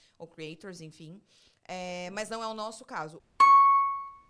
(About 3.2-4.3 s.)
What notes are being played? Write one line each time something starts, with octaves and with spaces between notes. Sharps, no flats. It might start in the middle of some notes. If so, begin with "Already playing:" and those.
C#6